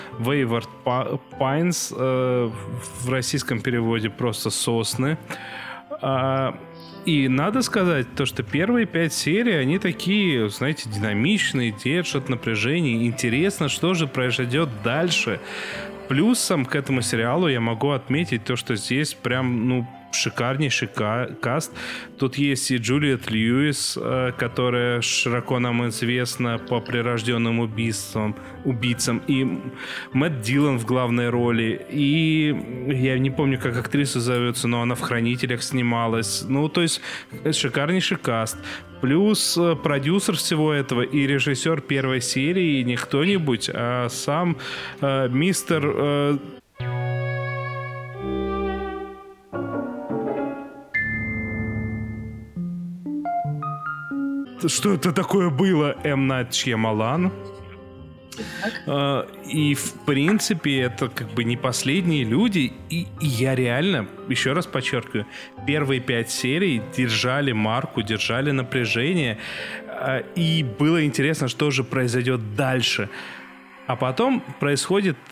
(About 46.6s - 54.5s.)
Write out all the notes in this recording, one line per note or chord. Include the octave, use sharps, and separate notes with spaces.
B2 C#5
C2 G4
A1 F3 C#4 C#6 F6
B3 C#4 D4 A#4
C3 D#3 A3 A#3 C#4 E4
D4 D#4 G4 G#4 C5 E5
C#4 G#5 F6
G1 D2 A2 A6 C7
F3
D4
F5
D3
D#6
F6
C#4